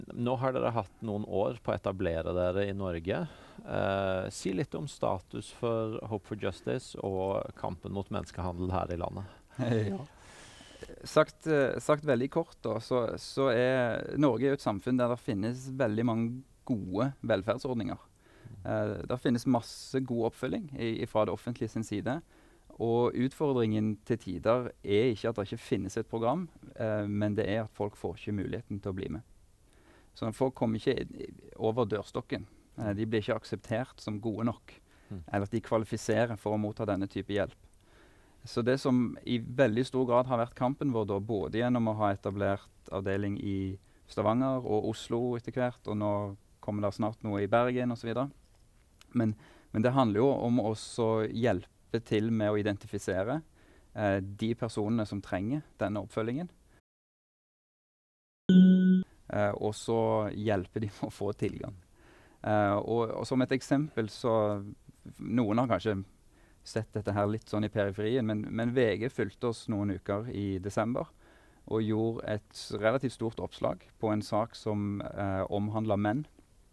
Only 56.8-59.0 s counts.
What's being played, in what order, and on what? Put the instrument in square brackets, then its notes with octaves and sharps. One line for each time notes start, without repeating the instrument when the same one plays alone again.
[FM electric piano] F#3